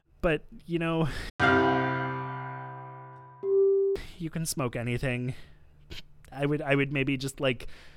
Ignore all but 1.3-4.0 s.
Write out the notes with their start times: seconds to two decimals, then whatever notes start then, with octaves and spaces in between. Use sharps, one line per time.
1.40 C2 C3 F5 B5 G6
3.43 G4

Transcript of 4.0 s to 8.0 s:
you can smoke anything. I would I would maybe just like